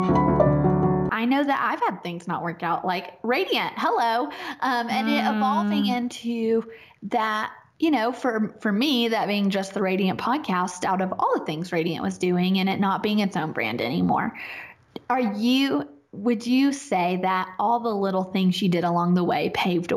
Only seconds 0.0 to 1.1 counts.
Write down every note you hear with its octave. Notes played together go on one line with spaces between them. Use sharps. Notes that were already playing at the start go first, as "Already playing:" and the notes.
Already playing: F#3 C#6
D2
B5
D2
D5
D3
F#3
F#3